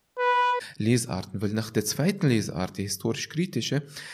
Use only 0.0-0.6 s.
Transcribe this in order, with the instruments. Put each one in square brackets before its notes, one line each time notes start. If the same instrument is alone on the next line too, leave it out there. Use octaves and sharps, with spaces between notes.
[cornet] B4